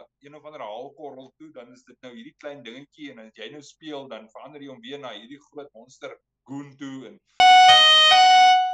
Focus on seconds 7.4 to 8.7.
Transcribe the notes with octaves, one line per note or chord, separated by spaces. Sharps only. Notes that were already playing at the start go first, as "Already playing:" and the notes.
Already playing: F#5
D#5
F#5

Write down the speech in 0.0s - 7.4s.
een of ander haalkorrel toe, dan is dit nou hierdie klein dingetjie en as jy nou speel dan verander jy hom weer na hierdie groot monster goon toe en